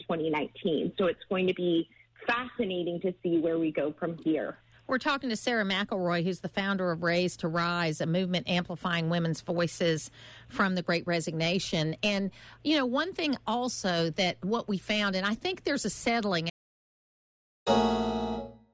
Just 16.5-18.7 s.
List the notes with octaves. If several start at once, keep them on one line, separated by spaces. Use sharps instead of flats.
A#1 A3 C#4 F#4 G#4 A#4